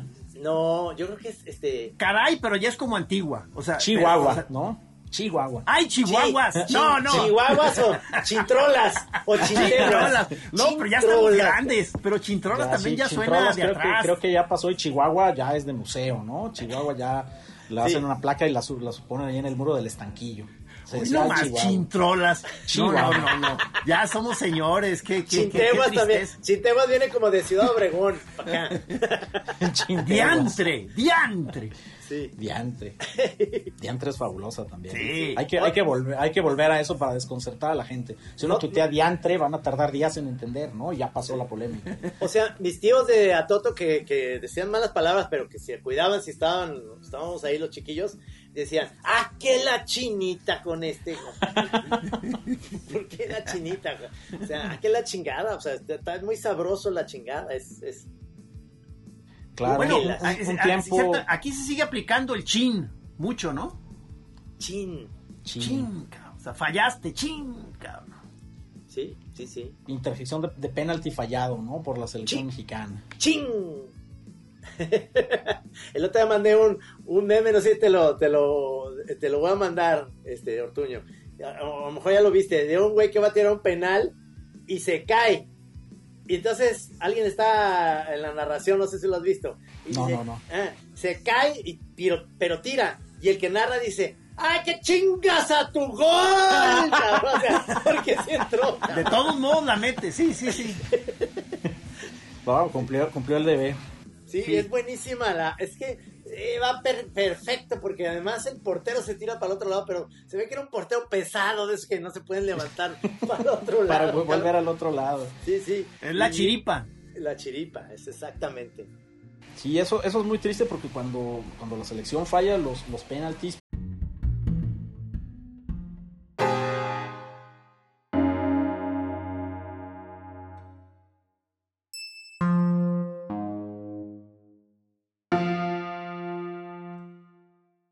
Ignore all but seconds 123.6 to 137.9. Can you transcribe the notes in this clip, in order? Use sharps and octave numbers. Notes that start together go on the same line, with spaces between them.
F#2
D3
A#1
E3
A2
B3
F3
G#2 B2 G4 G#4 C5 A5
F#2 D#4
E7
F3
G#2
F3 F4